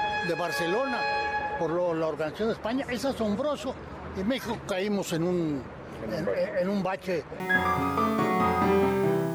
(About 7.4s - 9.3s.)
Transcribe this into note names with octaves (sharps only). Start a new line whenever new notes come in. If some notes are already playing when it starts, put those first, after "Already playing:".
Already playing: F#3
G#6
F2
D6
C#3
D#6
A3 D6
F#3 C#6
F2 D#6
G3
C3
E3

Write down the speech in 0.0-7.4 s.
de Barcelona por la organización de España es asombroso. En México caímos en un, en, un bache